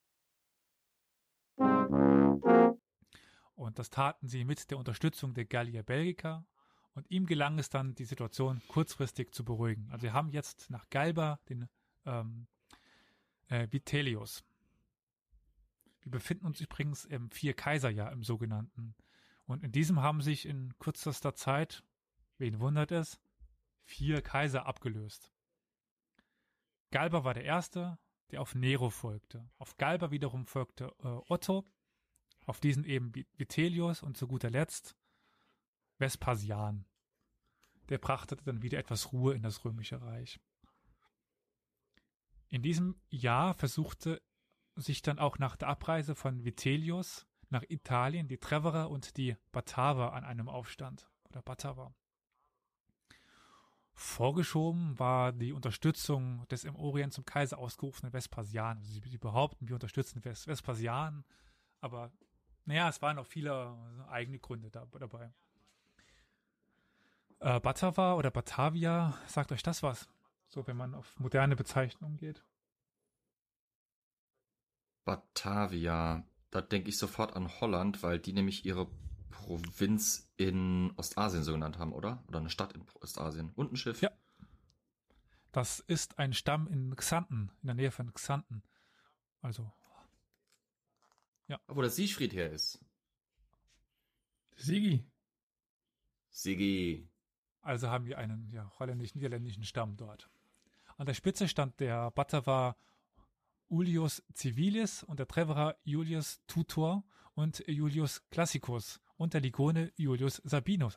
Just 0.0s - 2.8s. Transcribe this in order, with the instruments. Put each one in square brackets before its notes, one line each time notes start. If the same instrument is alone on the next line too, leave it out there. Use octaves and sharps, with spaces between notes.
[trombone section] G#2 C3 G3 C4
C#2
F3 A#3 C4 F#4 G#4 A#4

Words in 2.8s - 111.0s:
Und das taten sie mit der Unterstützung der Gallier Belgica und ihm gelang es dann, die Situation kurzfristig zu beruhigen. Also wir haben jetzt nach Galba den ähm, äh, Vitellius. Wir befinden uns übrigens im Vier-Kaiser-Jahr im sogenannten. Und in diesem haben sich in kürzester Zeit, wen wundert es, vier Kaiser abgelöst. Galba war der erste, der auf Nero folgte. Auf Galba wiederum folgte äh, Otto, auf diesen eben Vitellius und zu guter Letzt Vespasian. Der brachte dann wieder etwas Ruhe in das römische Reich. In diesem Jahr versuchte sich dann auch nach der Abreise von Vitellius nach Italien die Treverer und die Bataver an einem Aufstand oder Bataver. Vorgeschoben war die Unterstützung des im Orient zum Kaiser ausgerufenen Vespasian. Also sie, behaupten, wir unterstützen Ves Vespasian, aber naja, es waren auch viele eigene Gründe da, dabei. Äh, Batava oder Batavia, sagt euch das was? So, wenn man auf moderne Bezeichnungen geht. Batavia. Da denke ich sofort an Holland, weil die nämlich ihre Provinz in Ostasien so genannt haben, oder? Oder eine Stadt in Ostasien. Und ein Schiff. Ja. Das ist ein Stamm in Xanten, in der Nähe von Xanten. Also, Wo der Siegfried her ist. Sigi. Sigi. Also haben wir einen ja, holländisch-niederländischen Stamm dort. An der Spitze stand der Batavar Julius Civilis und der Treverer Julius Tutor und Julius Classicus und der Ligone Julius Sabinus.